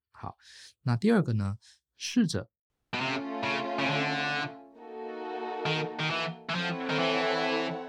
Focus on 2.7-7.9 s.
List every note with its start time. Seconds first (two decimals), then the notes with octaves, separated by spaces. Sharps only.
2.94 B2
3.00 C3 A3 C#4 F4
3.44 C#3
3.79 C#3
3.89 D3
4.78 A#3 D#4 F#4 A4
5.66 D#3
6.00 D#3
6.10 E3
6.50 E3
6.54 F3 C4 E4 A4 C#5 F#5
6.90 D#3
6.99 E3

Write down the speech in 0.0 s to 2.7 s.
好，那第二个呢？试着，